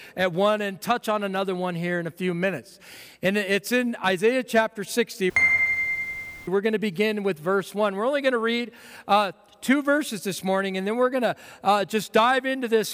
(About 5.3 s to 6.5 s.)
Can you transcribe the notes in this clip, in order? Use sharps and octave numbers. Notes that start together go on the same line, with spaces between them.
C7